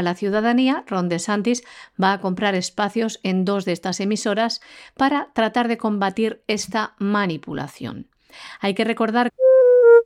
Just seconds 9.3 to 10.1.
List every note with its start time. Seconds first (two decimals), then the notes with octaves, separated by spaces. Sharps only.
9.40 C5
9.62 B4
9.83 A#4